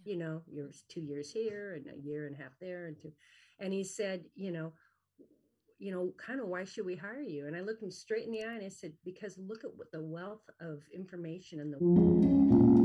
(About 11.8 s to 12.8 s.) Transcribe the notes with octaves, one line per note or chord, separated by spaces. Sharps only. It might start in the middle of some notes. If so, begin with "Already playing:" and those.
Already playing: F3
G#3
C#4
A#2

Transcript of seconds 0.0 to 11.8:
You know, you're two years here and a year and a half there, and two." And he said, "You know, you know, kind of why should we hire you?" And I looked him straight in the eye and I said, "Because look at what the wealth of information and the